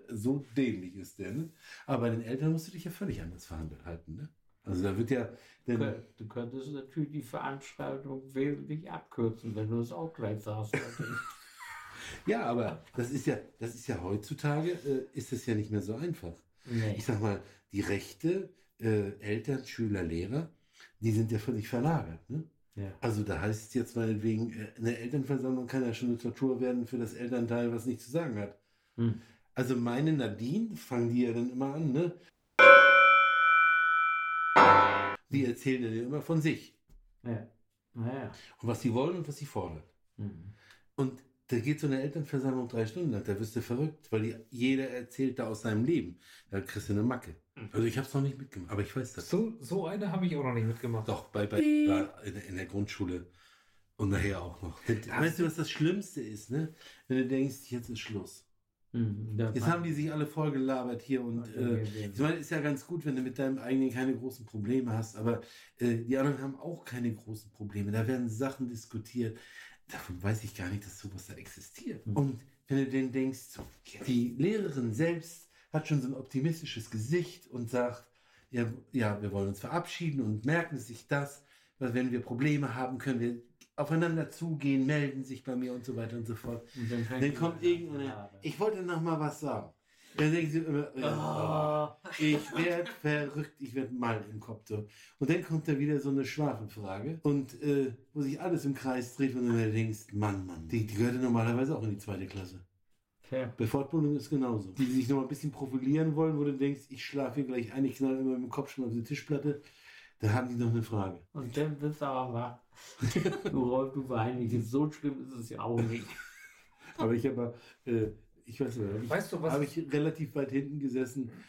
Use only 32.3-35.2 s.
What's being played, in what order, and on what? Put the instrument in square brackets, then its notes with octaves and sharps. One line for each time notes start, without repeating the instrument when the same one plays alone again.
[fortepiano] C5 C#5 [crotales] E6 F#6 D7
[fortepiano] G#1 G2 E6